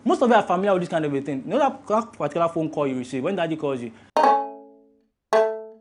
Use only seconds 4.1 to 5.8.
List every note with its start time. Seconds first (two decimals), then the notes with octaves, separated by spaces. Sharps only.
4.17 D#4
4.23 A3 C#4
5.33 A3